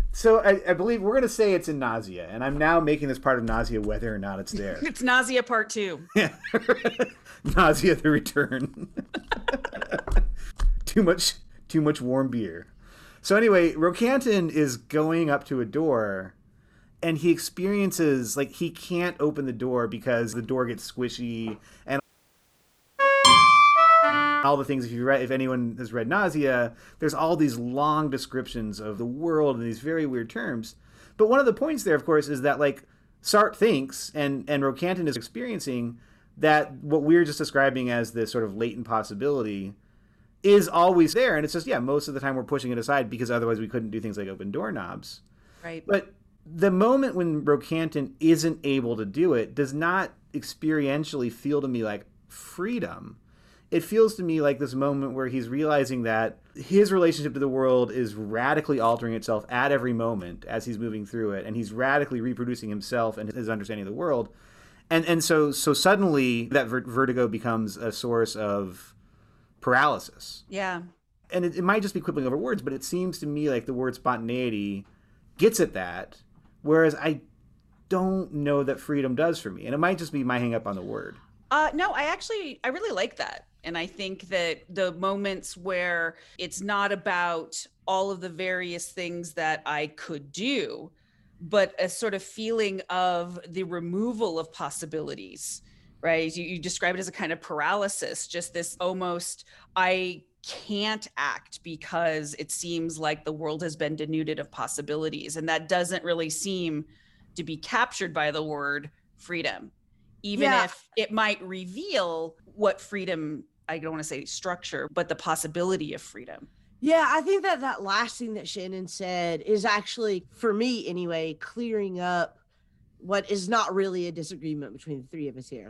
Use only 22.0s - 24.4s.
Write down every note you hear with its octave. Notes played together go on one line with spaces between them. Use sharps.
C#5
C6 D6
E5
D4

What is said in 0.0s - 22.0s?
So I, I believe we're going to say it's in nausea, and I'm now making this part of nausea whether or not it's there. It's nausea part two. Yeah, nausea the return. too much, too much warm beer. So anyway, Roquentin is going up to a door and he experiences like he can't open the door because the door gets squishy and